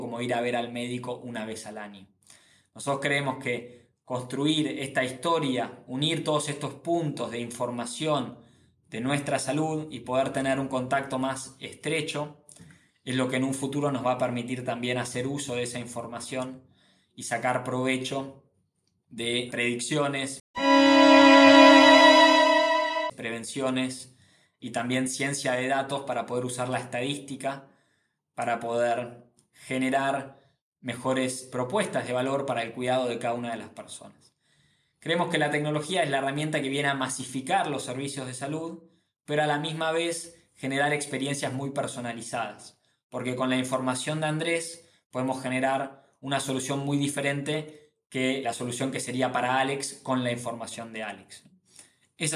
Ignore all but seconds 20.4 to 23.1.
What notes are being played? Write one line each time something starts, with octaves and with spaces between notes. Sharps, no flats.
C#4 D#4 E5 B5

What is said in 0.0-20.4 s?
como ir a ver al médico una vez al año. Nosotros creemos que construir esta historia, unir todos estos puntos de información de nuestra salud y poder tener un contacto más estrecho, es lo que en un futuro nos va a permitir también hacer uso de esa información y sacar provecho de predicciones,